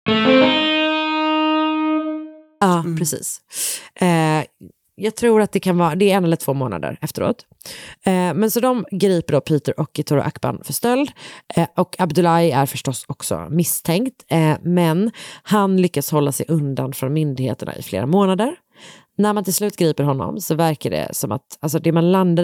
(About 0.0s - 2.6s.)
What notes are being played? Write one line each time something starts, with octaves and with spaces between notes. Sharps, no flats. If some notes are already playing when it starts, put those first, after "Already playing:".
A3
C4
D#4